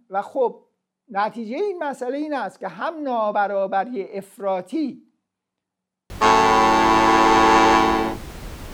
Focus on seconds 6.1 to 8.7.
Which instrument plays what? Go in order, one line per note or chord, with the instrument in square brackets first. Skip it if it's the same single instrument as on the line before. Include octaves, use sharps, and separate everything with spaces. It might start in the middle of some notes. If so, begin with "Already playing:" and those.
[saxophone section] F#2 A2